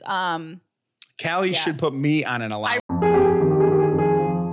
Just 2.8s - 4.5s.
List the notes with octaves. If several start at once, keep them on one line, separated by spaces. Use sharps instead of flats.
F2
G#4
F2 G4
G#4
D#3 G4
G4
G#4
D#3
G4
G#4
F2
G#4
F3